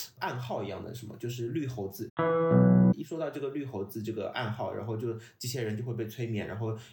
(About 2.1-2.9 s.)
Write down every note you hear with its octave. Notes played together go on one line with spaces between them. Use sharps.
E3
B1